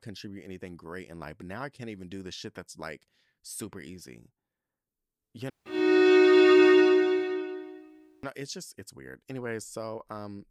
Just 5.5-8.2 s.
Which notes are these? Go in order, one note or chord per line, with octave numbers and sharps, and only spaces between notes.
D#4 F#4